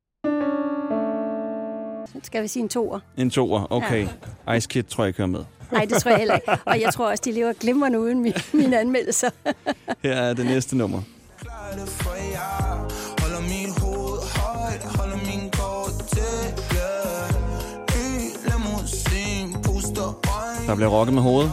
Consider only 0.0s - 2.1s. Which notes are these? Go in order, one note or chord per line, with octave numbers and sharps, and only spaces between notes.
D4
C#4
A3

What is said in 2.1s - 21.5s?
skal vi sige, en toer. En toer, okay. Ja. Ice Kid tror jeg ikke hører med. Nej, det tror jeg heller ikke. Og jeg tror også, de lever glimrende uden min, mine anmeldelser. Her er det næste nummer. Der bliver rocket med hovedet.